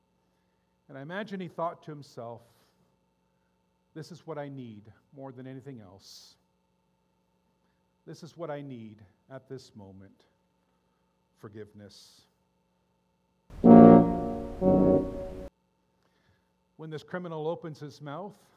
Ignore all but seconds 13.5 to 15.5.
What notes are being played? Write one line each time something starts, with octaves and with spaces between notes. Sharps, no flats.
A#1 A#2 F#3 A#3
G1 F#2 D#3 F#3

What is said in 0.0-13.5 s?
And I imagine he thought to himself, this is what I need more than anything else. This is what I need at this moment forgiveness.